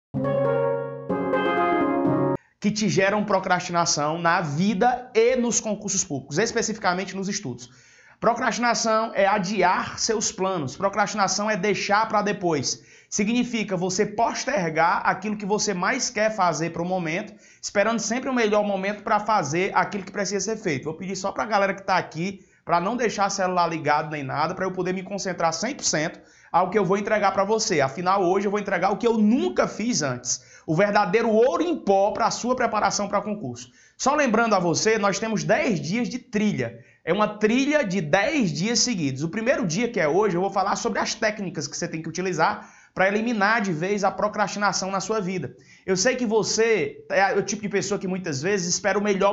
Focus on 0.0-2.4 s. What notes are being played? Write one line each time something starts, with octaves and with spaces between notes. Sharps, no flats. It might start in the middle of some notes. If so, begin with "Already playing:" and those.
C#3 G#3 C4
C#5
C5
A#4 C#5
F#3 C#4 G#4 C5
G#4 C5
F4 G#4
F4 G#4
D#4
C#4 F4
C#3 F#3 C#4 D#4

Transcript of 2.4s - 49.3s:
que te geram procrastinação na vida e nos concursos públicos, especificamente nos estudos. Procrastinação é adiar seus planos. Procrastinação é deixar para depois. Significa você postergar aquilo que você mais quer fazer para o momento, esperando sempre o melhor momento para fazer aquilo que precisa ser feito. Vou pedir só para a galera que está aqui, para não deixar celular ligado nem nada, para eu poder me concentrar 100% ao que eu vou entregar para você. Afinal, hoje eu vou entregar o que eu nunca fiz antes. O verdadeiro ouro em pó para a sua preparação para concurso. Só lembrando a você, nós temos 10 dias de trilha. É uma trilha de 10 dias seguidos. O primeiro dia, que é hoje, eu vou falar sobre as técnicas que você tem que utilizar para eliminar de vez a procrastinação na sua vida. Eu sei que você é o tipo de pessoa que muitas vezes espera o melhor